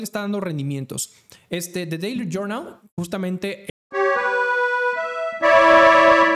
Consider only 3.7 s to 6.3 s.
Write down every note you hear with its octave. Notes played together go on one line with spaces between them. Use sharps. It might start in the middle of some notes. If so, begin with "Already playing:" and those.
G4 C#5
B4
E5
E4 C#5 D5 E5